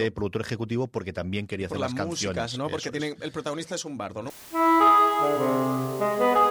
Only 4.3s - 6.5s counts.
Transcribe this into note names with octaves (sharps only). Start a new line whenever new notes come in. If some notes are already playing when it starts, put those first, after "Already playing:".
E4
G#4
D3
C3
G#3
B3
G#4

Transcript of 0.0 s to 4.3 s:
de productor ejecutivo porque también quería hacer Por las, las canciones. Músicas, ¿no? Porque tienen, el protagonista es un bardo, ¿no?